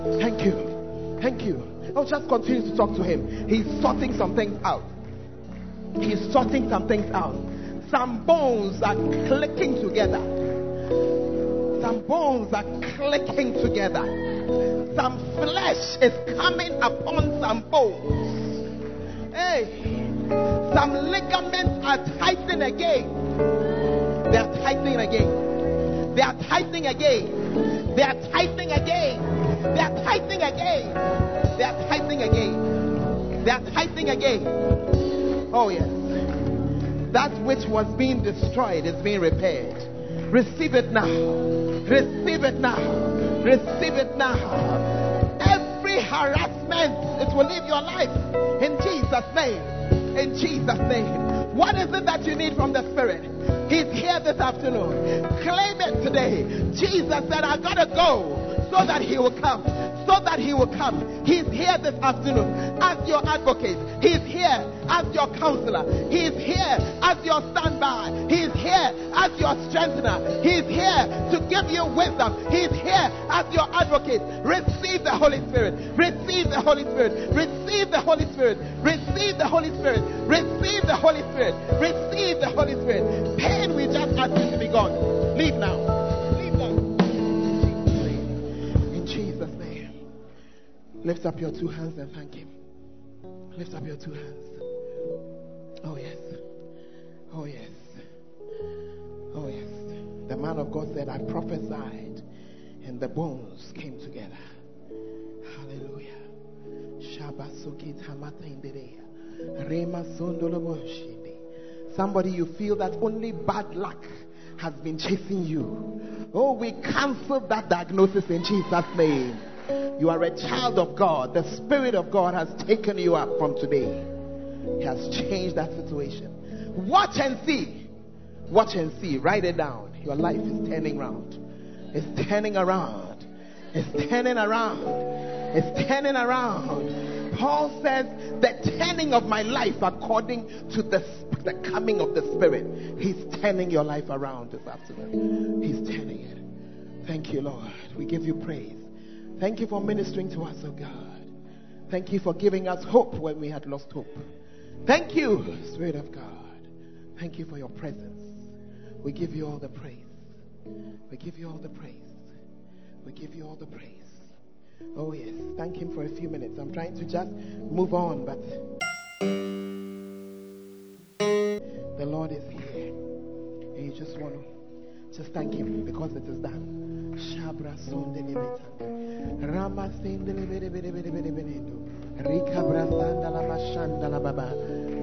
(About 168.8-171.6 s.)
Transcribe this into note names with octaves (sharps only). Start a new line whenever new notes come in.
F5
G2
G#3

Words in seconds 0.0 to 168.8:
Thank you. Thank you. I'll just continue to talk to him. He's sorting some things out. He's sorting some things out. Some bones are clicking together. Some bones are clicking together. Some flesh is coming upon some bones. Hey, some ligaments are tightening again. They are tightening again. They are tightening again. They are tightening again. They are tightening again. They are tightening again. They are tightening again. Oh, yes. That which was being destroyed is being repaired. Receive it now. Receive it now. Receive it now. Every harassment, it will leave your life. In Jesus' name. In Jesus' name. What is it that you need from the Spirit? He's here this afternoon. Claim it today. Jesus said, I gotta go so that He will come. So that He will come. He's here this afternoon as your advocate. He's here as your counselor. He's here as your standby. He's here as your strengthener. He's here to give you wisdom. He's here as your advocate. Receive the Holy Spirit. Receive the Holy Spirit. Receive the Holy Spirit. Receive the Holy Spirit. Receive the Holy Spirit. Receive the Holy Spirit. Pain, we just ask you to be gone. Leave now. Jesus' name. Lift up your two hands and thank Him. Lift up your two hands. Oh, yes. Oh, yes. Oh, yes. The man of God said, I prophesied, and the bones came together. Hallelujah. Somebody, you feel that only bad luck has been chasing you. Oh, we cancel that diagnosis in Jesus' name. You are a child of God. The Spirit of God has taken you up from today. He has changed that situation. Watch and see. Watch and see. Write it down. Your life is turning around. It's turning around. It's turning around. It's turning around. Paul says, the turning of my life according to the, the coming of the Spirit. He's turning your life around this afternoon. He's turning it. Thank you, Lord. We give you praise. Thank you for ministering to us, oh God. Thank you for giving us hope when we had lost hope. Thank you, Spirit of God. Thank you for your presence. We give you all the praise. We give you all the praise. We give you all the praise. Oh, yes. Thank Him for a few minutes. I'm trying to just move on, but